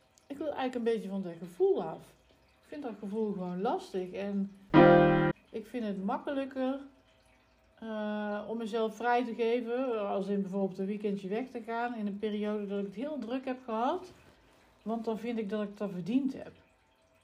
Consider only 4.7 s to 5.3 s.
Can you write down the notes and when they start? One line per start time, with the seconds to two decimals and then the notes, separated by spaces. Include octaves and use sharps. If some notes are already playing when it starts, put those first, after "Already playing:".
4.74 D#3 G3 C4 F4